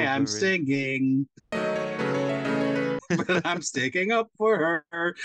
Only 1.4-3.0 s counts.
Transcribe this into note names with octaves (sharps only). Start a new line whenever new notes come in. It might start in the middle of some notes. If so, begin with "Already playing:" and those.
D#3 F#3 A3 D#5
C#5
C#3 F#3 A3 B4
C#5
E5
C#3 E3 A3 D#5
C#5
B4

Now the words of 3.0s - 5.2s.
but I'm sticking up for her.